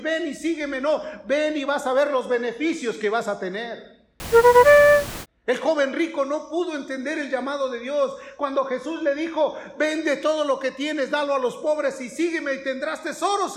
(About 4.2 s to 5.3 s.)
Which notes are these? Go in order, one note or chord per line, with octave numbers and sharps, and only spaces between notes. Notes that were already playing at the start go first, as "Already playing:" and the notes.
A#4
B4
B4
D5